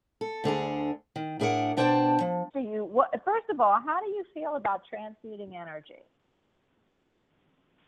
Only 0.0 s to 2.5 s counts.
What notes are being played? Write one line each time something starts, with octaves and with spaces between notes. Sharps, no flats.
A4
D2 D3 D4 G#4
D#3
A2 D4 G#4 A#4 B4 F#5
B2 D4 C5 D5 G5 A5
F3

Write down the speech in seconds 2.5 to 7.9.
Do you, what, first of all, how do you feel about transmuting energy?